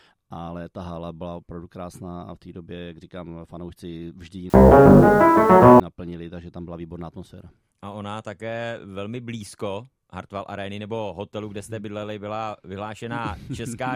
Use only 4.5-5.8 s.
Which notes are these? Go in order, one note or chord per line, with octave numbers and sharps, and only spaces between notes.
C2
C#3
G1
G#3
E4
A3
F#3
B2